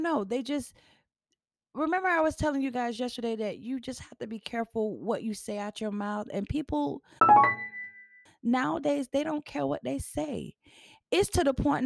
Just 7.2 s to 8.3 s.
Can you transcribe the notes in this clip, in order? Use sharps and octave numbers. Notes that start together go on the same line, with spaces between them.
E6
G#5
C#6
B6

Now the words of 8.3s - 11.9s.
nowadays they don't care what they say. It's to the point